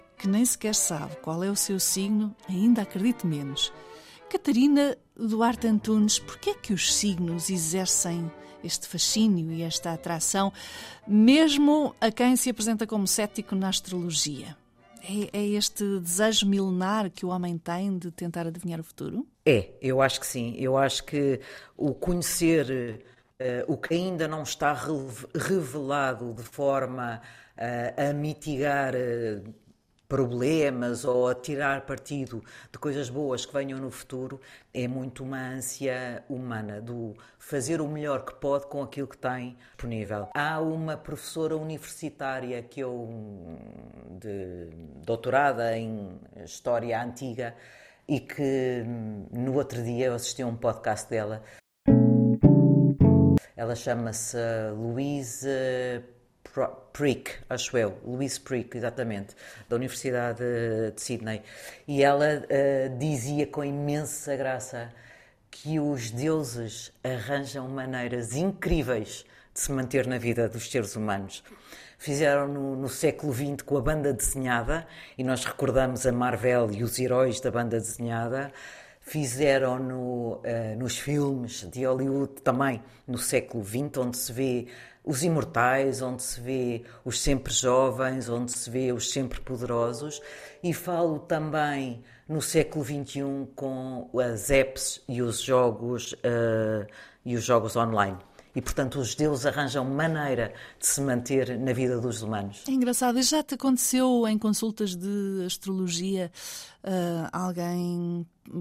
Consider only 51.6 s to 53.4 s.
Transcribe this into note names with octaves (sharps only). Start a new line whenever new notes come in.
B2 A3 C#4
C#3 E3 G3 D4
F#2 C#3 E3 A3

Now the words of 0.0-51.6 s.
que nem sequer sabe qual é o seu signo, ainda acredito menos. Catarina Duarte Antunes, porquê é que os signos exercem este fascínio e esta atração, mesmo a quem se apresenta como cético na astrologia? É, é, este desejo milenar que o homem tem de tentar adivinhar o futuro? É, eu acho que sim. Eu acho que o conhecer uh, o que ainda não está revelado de forma uh, a mitigar uh, problemas ou a tirar partido de coisas boas que venham no futuro é muito uma ânsia humana do fazer o melhor que pode com aquilo que tem disponível. Há uma professora universitária que eu de doutorada em história antiga e que no outro dia eu assisti a um podcast dela.